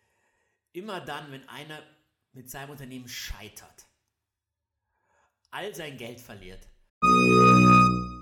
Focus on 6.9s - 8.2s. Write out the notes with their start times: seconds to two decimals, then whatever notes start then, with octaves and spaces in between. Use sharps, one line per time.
7.03 B1 D#6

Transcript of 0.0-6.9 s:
immer dann, wenn einer mit seinem Unternehmen scheitert, all sein Geld verliert,